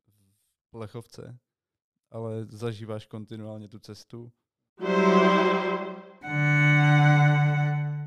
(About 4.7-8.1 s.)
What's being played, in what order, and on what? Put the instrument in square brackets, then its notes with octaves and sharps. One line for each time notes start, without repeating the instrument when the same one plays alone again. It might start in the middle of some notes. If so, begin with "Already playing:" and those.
[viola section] F#3 G3 E4 C5
[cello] D3 F#5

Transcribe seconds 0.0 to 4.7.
v plechovce, ale zažíváš kontinuálně tu cestu